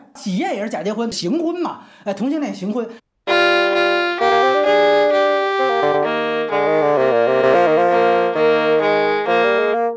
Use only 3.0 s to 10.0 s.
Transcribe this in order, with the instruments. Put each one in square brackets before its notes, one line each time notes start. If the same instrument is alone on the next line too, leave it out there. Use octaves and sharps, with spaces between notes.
[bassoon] G3 [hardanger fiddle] F4
[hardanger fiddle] F4
[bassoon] A#3 [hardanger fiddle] G4
[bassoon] A#3
C4
D4
[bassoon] D4 [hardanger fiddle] G#4
[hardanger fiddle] G4
[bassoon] C4
A#3
D3
D3
[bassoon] D#3 [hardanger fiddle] A#3
[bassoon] D3 [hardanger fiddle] G#3
[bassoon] D#3
D3
[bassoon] C3 [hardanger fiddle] A#3
[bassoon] A#2
C3
C3
F3
D#3
F3
[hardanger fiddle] A#3
[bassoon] D#3 [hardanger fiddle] A#3
[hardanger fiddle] G#3
[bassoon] F3 [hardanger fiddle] A#3
[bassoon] G3
G#3
A#3